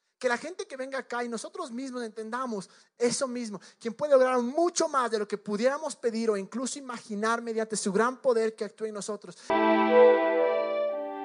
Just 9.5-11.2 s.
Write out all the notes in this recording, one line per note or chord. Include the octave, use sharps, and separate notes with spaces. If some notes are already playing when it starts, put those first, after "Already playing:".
Already playing: A3 E4 G4
B4
D5
D4 G4